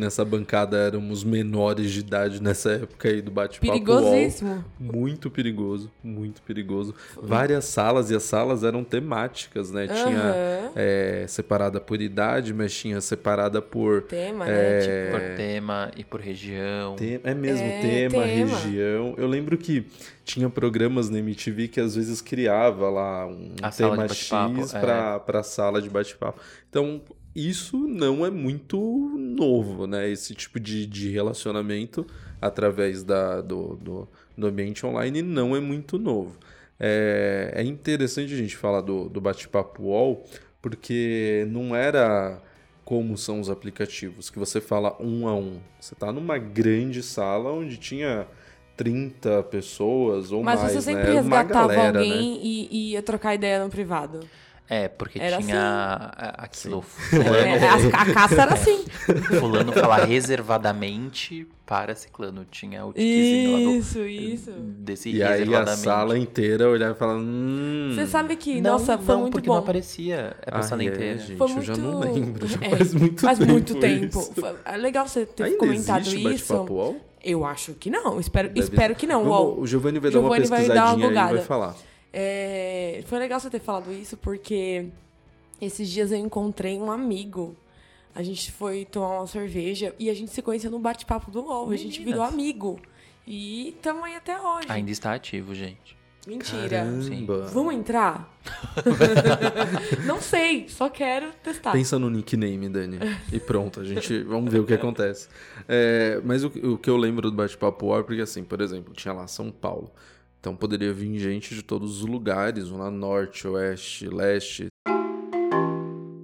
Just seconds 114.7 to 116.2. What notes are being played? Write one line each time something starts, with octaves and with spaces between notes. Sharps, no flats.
A3 E4 F#4 G4 F5 G#5
F4 F5
E3 C#4 G4 D#5 A5 C6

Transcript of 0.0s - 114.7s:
nessa bancada éramos menores de idade nessa época aí do bate-papo UOL. Perigosíssimo. Muito perigoso, muito perigoso. Várias salas e as salas eram temáticas, né? Tinha Aham. é, separada por idade, mas tinha separada por Tema, É, né? Tipo, Por tema e por região. É mesmo, É, tema, tema. região. Eu lembro que tinha programas na MTV que às vezes criava lá um A tema X é. pra, pra sala de bate-papo. Então, isso não é muito novo, né? Esse tipo de, de relacionamento através da, do, do, do ambiente online não é muito novo. É, é interessante a gente falar do, do bate-papo UOL, porque não era como são os aplicativos, que você fala um a um. Você tá numa grande sala onde tinha 30 pessoas ou Mas mais, você sempre né? Resgatava galera, alguém né? e, e ia trocar ideia no privado. É, porque Era tinha assim. a- aquilo. É, Fulano, a, a caça era assim. fulano falar reservadamente para ciclano. Tinha o tiquezinho lá do, Isso, isso. desse E aí a sala inteira olhava e falava, hum... Você sabe que, Não, nossa, foi não, muito porque bom. não aparecia. É pra Ah, sala é, inteira. gente. Foi eu muito... já não lembro, já É, faz muito faz tempo muito tempo. isso. Foi- É legal você ter Ainda comentado existe isso. bate-papo? Eu acho que não. Espero, Deve- espero que não. Vamos-. O Giovanni vai dar uma Giovanni vai dar uma pesquisadinha aí e vai falar. É, foi legal você ter falado isso, porque esses dias eu encontrei um amigo. A gente foi tomar uma cerveja e a gente se conheceu no bate-papo do UOL. A gente virou amigo. E estamos aí até hoje. Ainda está ativo, gente. Mentira. Caramba. Vamos entrar? Não sei, só quero testar. Pensa no nickname, Dani. E pronto, a gente. Vamos ver o que acontece. É, mas o, o que eu lembro do bate-papo UOL é porque, assim, por exemplo, tinha lá São Paulo. Então poderia vir gente de todos os lugares, lá norte, oeste, leste,